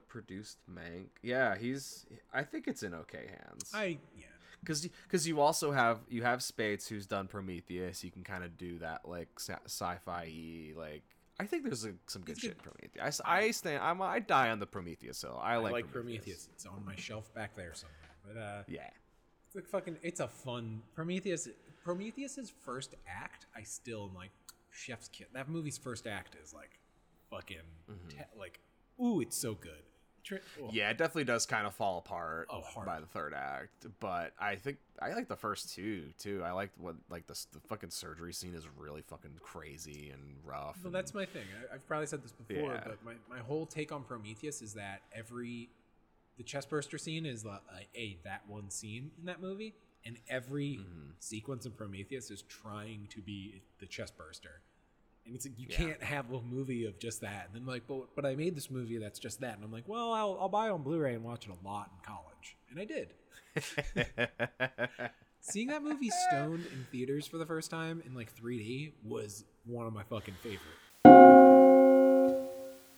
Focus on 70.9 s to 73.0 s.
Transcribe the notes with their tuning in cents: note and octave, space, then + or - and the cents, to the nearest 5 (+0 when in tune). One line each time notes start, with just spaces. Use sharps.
C4 +30 F#4 +0 F5 +35